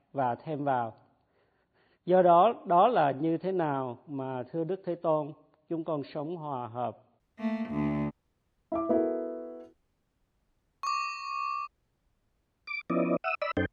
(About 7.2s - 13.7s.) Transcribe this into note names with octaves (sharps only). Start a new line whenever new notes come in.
A3 A#3
D2 D3
E4 E5 D6
B3 E4 F#4 A4 A#4
C#6 D6
D6
F3 B3 C#4 E4 D5 D#5
E5 F#5 D#6 E6
D5 D#5 B5 E6
F#2 C#4 D#4 A4 C5 G5